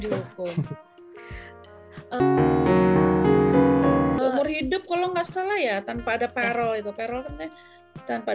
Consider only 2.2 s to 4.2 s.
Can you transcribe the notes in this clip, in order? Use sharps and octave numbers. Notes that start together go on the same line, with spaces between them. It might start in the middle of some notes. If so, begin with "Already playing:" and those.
Already playing: C#3 F#4
D#2
F#3
D#2
C#3 G#4
C#3 B4
D#2 C#5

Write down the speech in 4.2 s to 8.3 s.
Seumur hidup kalau nggak salah ya, tanpa ada perol itu. Perol kan tanpa